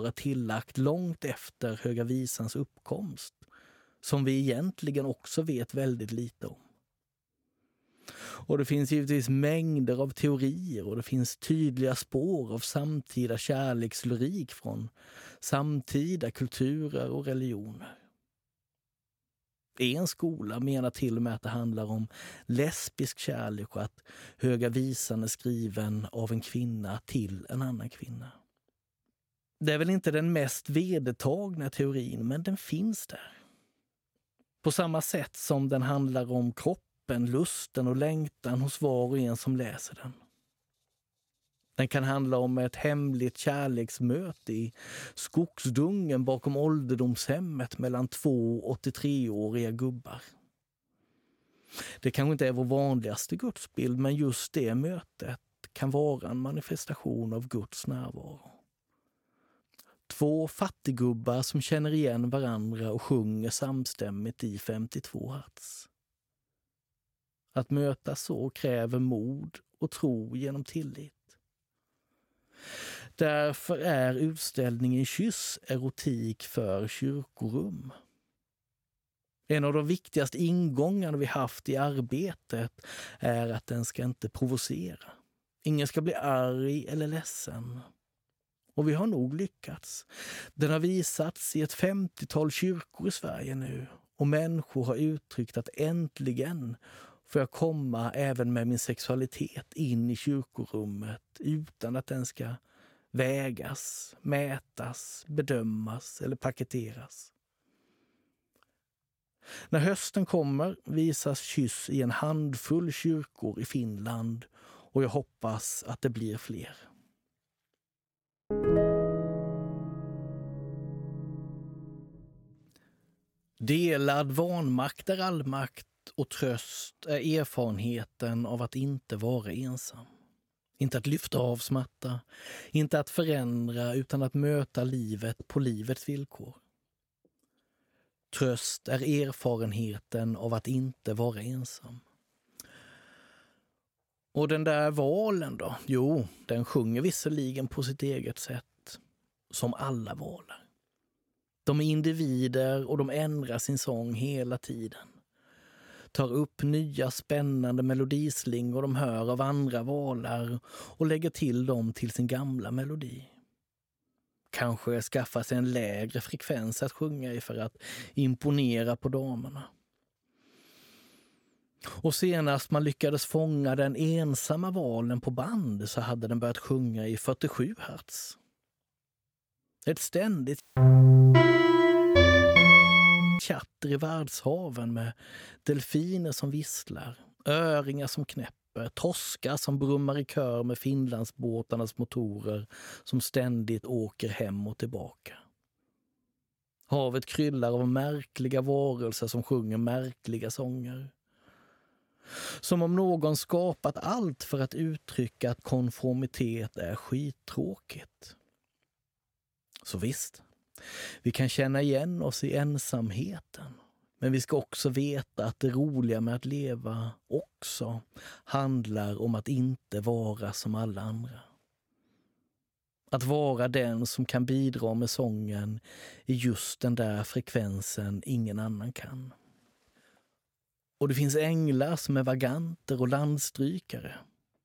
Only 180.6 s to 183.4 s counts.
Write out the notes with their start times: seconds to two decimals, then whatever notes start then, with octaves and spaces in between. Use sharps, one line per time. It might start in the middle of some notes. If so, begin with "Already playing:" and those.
180.77 C3
181.35 E4 F4
182.15 F2 D5
182.56 F3 C#6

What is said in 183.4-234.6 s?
tjatter i världshaven med delfiner som visslar, öringar som knäpper, torskar som brummar i kör med Finlandsbåtarnas motorer som ständigt åker hem och tillbaka. Havet kryllar av märkliga varelser som sjunger märkliga sånger. Som om någon skapat allt för att uttrycka att konformitet är skittråkigt. Så visst, vi kan känna igen oss i ensamheten. Men vi ska också veta att det roliga med att leva också handlar om att inte vara som alla andra. Att vara den som kan bidra med sången i just den där frekvensen ingen annan kan. Och det finns änglar som är vaganter och landstrykare.